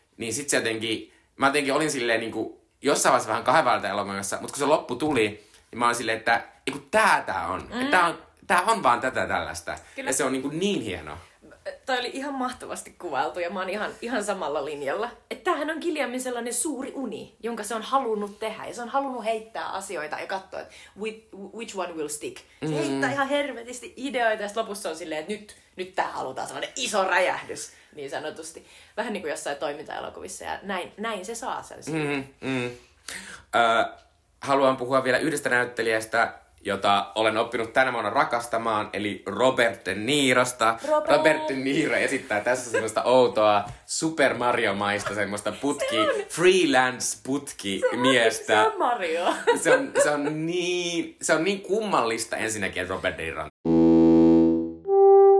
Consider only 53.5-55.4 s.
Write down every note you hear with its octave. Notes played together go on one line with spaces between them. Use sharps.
E2
G4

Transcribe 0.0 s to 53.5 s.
niin sit se jotenkin, mä jotenkin olin silleen niinku, jossain vaiheessa vähän kahden elokuvassa, mutta kun se loppu tuli, niin mä olin silleen, että tää tää on, mm. tää on, tää on vaan tätä tällaista. Kyllä. Ja se on niin, kuin niin hieno toi oli ihan mahtavasti kuvailtu ja mä oon ihan, ihan samalla linjalla. Että tämähän on Kiljamin sellainen suuri uni, jonka se on halunnut tehdä. Ja se on halunnut heittää asioita ja katsoa, että which one will stick. Se mm. heittää ihan hervetisti ideoita ja lopussa on silleen, että nyt, nyt tää halutaan sellainen iso räjähdys, niin sanotusti. Vähän niin kuin jossain toiminta-elokuvissa ja näin, näin se saa sen. Mm, mm. Äh, haluan puhua vielä yhdestä näyttelijästä, jota olen oppinut tänä vuonna rakastamaan, eli Robert De Nirosta. Robert, Robert De Niro esittää tässä semmoista outoa Super Mario-maista semmoista putki, se freelance putki se on Mario. Se on, se on, niin, se on niin kummallista ensinnäkin, että Robert De Niro on